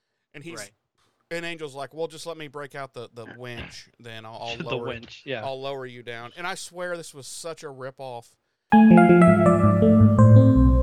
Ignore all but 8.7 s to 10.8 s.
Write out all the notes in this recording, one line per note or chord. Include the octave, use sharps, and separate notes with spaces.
A3 G#5
F3
F5
F3
E5
G#2
F3 D5
G#2
A3
G#2
A2 C5
C4
B1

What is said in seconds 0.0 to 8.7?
And he's Right. And Angel's like, "Well, just let me break out the the winch, then I'll, I'll the lower winch, yeah. I'll lower you down." And I swear this was such a rip off.